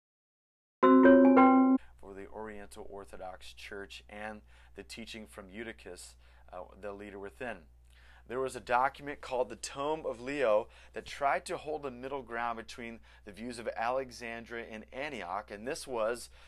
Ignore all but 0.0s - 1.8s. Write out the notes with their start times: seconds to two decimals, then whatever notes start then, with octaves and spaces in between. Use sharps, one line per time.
0.83 C4 F#4 C5 E6
1.03 F4 C#5
1.25 G#5
1.37 B4 G5 C6